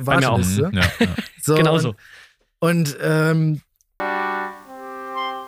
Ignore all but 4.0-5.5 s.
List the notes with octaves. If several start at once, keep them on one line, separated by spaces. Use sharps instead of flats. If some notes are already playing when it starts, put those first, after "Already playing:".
Already playing: G3 D4 F#4
C4 G4
C6